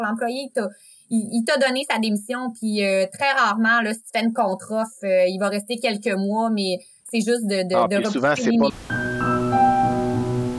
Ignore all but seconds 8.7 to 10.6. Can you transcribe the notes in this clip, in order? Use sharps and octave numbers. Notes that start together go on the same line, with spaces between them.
B2 G6
B2 E6
B2 G5
B2
B2